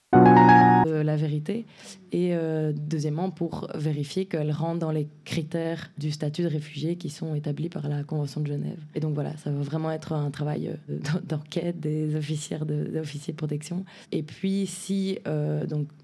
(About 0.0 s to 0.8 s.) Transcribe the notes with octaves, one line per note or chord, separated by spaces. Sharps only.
B2 F#3 D4 F4 F#5
G#5
A#5
G#5
G#5